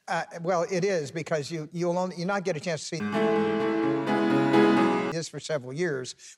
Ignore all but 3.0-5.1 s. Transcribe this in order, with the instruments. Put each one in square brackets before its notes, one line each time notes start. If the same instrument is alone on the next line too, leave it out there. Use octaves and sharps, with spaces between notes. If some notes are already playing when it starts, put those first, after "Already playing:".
Already playing: [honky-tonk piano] G#2
E3 A3 E4
G#2
E3 A3 E4
C#3
G#3 B3 E4 G#4
C#3
G#3 B3 E4 G#4
B1